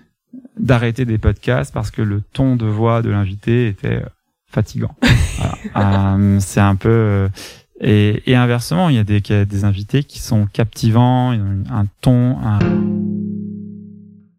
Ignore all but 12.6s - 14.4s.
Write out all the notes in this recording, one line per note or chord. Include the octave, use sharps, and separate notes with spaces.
G#2 F3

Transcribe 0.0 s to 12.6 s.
d'arrêter des podcasts parce que le ton de voix de l'invité était fatigant. Voilà. euh, c'est un peu et, et, inversement, il y a des, des invités qui sont captivants, un ton, un